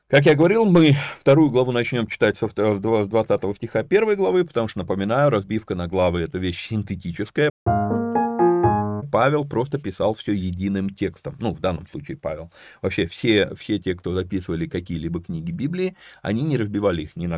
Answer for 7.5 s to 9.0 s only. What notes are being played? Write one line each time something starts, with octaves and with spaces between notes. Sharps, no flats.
G#2 F5
A#3
A#3 G#5
F3 G#5
G#2 G#5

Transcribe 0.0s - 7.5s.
Как я говорил, мы вторую главу начнем читать со 20 стиха первой главы, потому что, напоминаю, разбивка на главы– это вещь синтетическая.